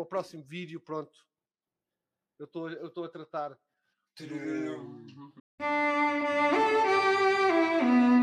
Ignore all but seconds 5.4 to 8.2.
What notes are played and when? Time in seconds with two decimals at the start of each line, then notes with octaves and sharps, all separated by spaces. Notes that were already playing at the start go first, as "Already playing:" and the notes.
5.61 D4
6.24 D4
6.55 A4
6.87 G4
7.51 E4
7.82 B3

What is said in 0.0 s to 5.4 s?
meu próximo vídeo. Pronto, eu estou eu estou a tratar. Tururum.